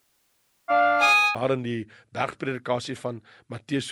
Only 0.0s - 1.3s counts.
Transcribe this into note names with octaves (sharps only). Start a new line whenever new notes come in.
D4 F5
G#5 D#6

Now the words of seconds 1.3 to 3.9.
daar in die bergpredikasie van Matteus